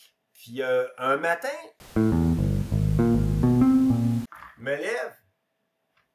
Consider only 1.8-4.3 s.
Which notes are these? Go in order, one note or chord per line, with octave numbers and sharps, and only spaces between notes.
A2
E2
G1
G#1
A#2
G#1
B2
C4
A#2